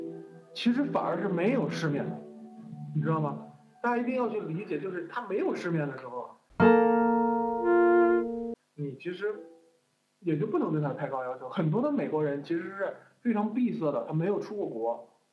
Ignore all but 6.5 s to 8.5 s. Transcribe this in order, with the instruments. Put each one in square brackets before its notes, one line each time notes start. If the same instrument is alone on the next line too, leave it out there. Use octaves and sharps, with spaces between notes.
[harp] A#3 A4 A#5
[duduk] F4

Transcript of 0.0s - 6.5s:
其实反而是没有世面的，你知道吗？大家一定要去理解，就是他没有世面的时候啊，